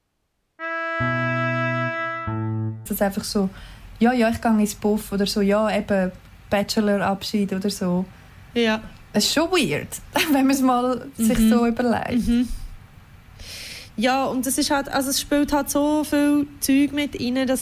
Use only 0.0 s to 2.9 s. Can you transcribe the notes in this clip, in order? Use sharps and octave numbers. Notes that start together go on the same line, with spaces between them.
E4
B2
A2